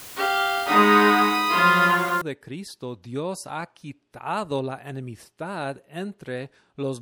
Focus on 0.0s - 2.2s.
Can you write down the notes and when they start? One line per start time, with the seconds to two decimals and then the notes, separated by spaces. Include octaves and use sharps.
0.17 G4 F5
0.67 G#3 D#4 F#5 B5 D#6
1.50 F3 F#3 F4